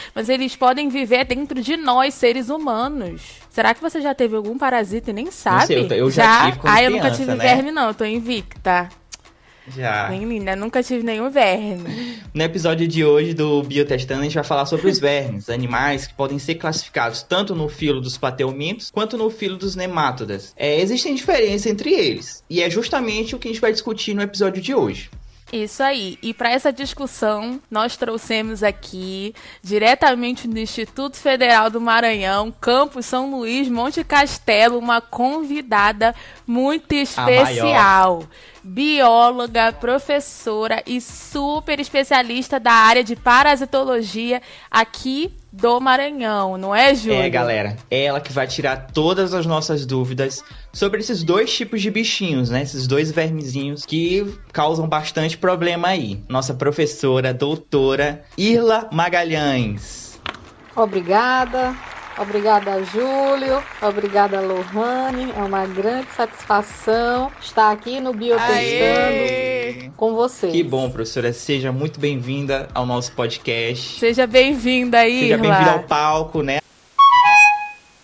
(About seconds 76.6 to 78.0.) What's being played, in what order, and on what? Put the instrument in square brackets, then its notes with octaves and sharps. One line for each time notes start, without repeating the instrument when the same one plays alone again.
[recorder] C#6
B5
G#5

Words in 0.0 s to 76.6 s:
Mas eles podem viver dentro de nós, seres humanos. Será que você já teve algum parasita e nem sabe? Sei, eu já, já? tive Ah, eu nunca tive né? verme, não. Eu tô invicta. Já. Nem linda, nunca tive nenhum verme. No episódio de hoje do Biotestando, a gente vai falar sobre os vermes, animais que podem ser classificados tanto no filo dos plateumintos quanto no filo dos nemátodas. É, existem diferenças entre eles, e é justamente o que a gente vai discutir no episódio de hoje. Isso aí. E para essa discussão, nós trouxemos aqui, diretamente do Instituto Federal do Maranhão, Campus São Luís, Monte Castelo, uma convidada muito especial. Bióloga, professora e super especialista da área de parasitologia aqui do Maranhão, não é, Júlio? É, galera. É ela que vai tirar todas as nossas dúvidas sobre esses dois tipos de bichinhos, né? Esses dois vermezinhos que causam bastante problema aí. Nossa professora, doutora Irla Magalhães. Obrigada. Obrigada, Júlio. Obrigada, Lohane. É uma grande satisfação estar aqui no Biotestando com você. Que bom, professora. Seja muito bem-vinda ao nosso podcast. Seja bem-vinda aí, Seja bem-vinda ao palco, né?